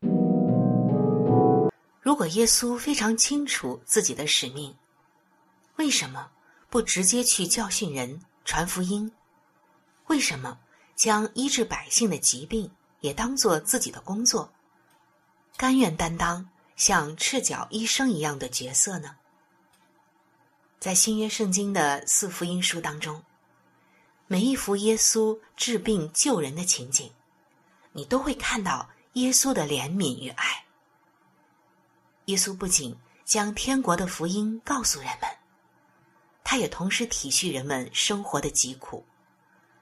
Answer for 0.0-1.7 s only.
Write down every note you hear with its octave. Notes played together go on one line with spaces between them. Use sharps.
E3 F#3 G3 A#3 B3 D#4
B2 D3 D#4 C5
C#3 G#4 A4 D5 D#5
A#2 C4 E4 F#4 A4 B4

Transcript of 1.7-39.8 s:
如果耶稣非常清楚自己的使命，为什么不直接去教训人、传福音？为什么将医治百姓的疾病也当做自己的工作，甘愿担当像赤脚医生一样的角色呢？在新约圣经的四福音书当中，每一幅耶稣治病救人的情景。你都会看到耶稣的怜悯与爱。耶稣不仅将天国的福音告诉人们，他也同时体恤人们生活的疾苦。